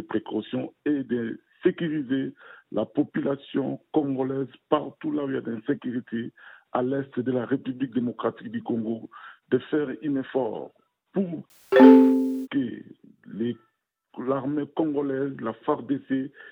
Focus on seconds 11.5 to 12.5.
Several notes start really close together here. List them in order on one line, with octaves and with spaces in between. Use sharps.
G4 C5 C4 A4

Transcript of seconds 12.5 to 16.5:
que l'armée congolaise, la FARDC,